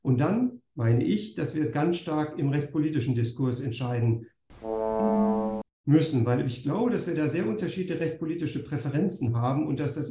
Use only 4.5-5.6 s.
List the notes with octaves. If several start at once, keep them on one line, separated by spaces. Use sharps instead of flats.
A2
G#3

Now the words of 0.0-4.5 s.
Und dann meine ich, dass wir es ganz stark im rechtspolitischen Diskurs entscheiden